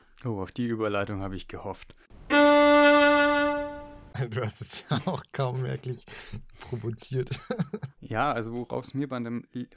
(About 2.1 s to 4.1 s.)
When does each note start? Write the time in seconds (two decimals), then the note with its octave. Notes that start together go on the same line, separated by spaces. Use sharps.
2.31 D4